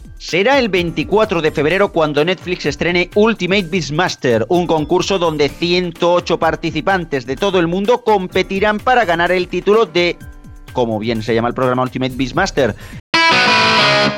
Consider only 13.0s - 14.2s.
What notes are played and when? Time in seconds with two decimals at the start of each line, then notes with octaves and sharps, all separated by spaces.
13.14 E4
13.32 F#3 B3
13.48 A3 B4
13.78 C#2 G#3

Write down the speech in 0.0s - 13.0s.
Será el 24 de febrero cuando Netflix estrene Ultimate Beastmaster, un concurso donde 108 participantes de todo el mundo competirán para ganar el título de, como bien se llama el programa Ultimate Beastmaster.